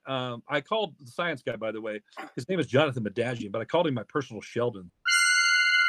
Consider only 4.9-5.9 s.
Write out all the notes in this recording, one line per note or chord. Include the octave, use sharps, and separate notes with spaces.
F6 F#6 C7